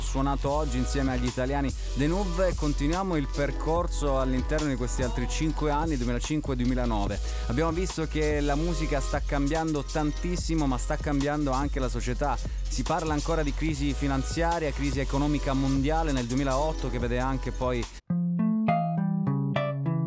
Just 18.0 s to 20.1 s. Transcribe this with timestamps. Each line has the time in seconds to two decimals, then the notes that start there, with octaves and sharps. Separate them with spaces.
18.10 F3
18.39 A3
18.68 E3 D#5 F5
18.97 G3
19.27 C#3
19.56 C#3 D5 E5
19.86 E3